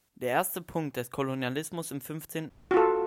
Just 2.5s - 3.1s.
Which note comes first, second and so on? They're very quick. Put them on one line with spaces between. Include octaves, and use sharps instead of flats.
F#4 F4 A4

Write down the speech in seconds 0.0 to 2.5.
Der erste Punkt des Kolonialismus im 15.